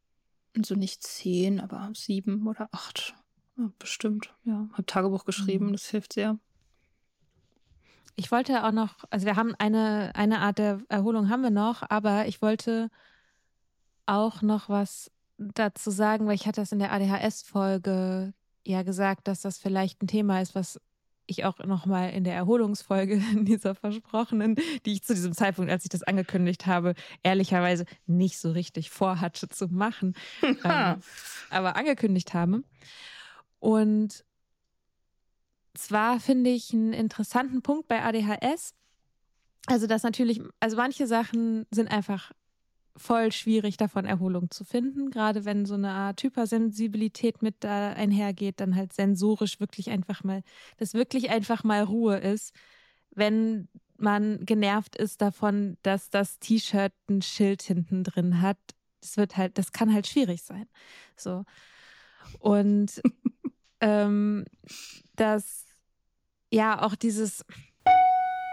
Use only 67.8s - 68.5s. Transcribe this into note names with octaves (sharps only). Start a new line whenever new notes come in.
F#5